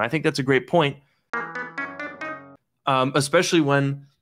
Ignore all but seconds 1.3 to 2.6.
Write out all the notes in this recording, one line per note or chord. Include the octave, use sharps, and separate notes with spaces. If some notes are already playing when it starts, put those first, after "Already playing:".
E3 A#3
B3
F#2 C#4
D4
C#3 D#4